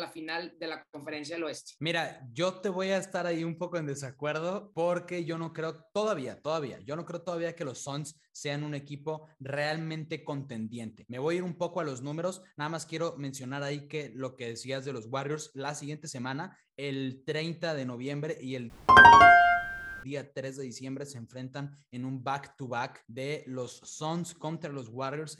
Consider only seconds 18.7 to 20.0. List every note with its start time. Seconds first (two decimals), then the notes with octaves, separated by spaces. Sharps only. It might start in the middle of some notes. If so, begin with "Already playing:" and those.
18.89 C6
18.97 G6
19.05 A#5
19.13 C#6
19.21 F5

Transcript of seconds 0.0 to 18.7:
la final de la conferencia del oeste. Mira, yo te voy a estar ahí un poco en desacuerdo porque que yo no creo todavía, todavía, yo no creo todavía que los Suns sean un equipo realmente contendiente. Me voy a ir un poco a los números, nada más quiero mencionar ahí que lo que decías de los Warriors, la siguiente semana, el 30 de noviembre y el